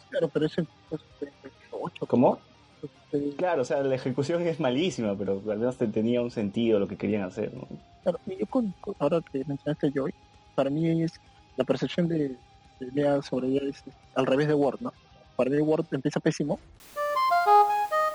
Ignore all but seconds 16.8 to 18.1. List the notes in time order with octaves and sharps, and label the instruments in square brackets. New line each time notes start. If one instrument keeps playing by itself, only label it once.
[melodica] D5
C6
F5
G#4
G#5
D#5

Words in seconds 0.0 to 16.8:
claro, pero ese pues, eh, ocho, Claro, o sea, la ejecución es malísima, pero al menos te- tenía un sentido lo que querían hacer, ¿no? Claro, yo con, con- ahora que mencionaste Joy, para mí es la percepción de, de Lea sobre ella es al revés de Ward, ¿no? Para mí Ward empieza pésimo